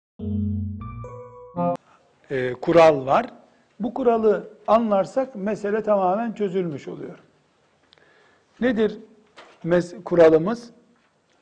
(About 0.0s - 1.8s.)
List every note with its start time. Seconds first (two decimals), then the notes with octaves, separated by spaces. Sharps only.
0.19 F#2 G#3 A#3
0.79 A1 A#2 D6
1.04 B4 C#6
1.56 C3 F3 C4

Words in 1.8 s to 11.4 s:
e, kural var. Bu kuralı anlarsak mesele tamamen çözülmüş oluyor. Nedir mes- kuralımız?